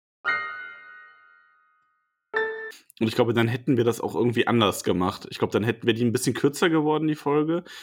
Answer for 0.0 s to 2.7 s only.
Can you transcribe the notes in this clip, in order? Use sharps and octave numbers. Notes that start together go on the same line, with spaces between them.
D#6 F6 F#6 A#6 C7
A4 A6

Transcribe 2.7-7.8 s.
Und ich glaube, dann hätten wir das auch irgendwie anders gemacht. Ich glaube, dann hätten wir die ein bisschen kürzer geworden, die Folge.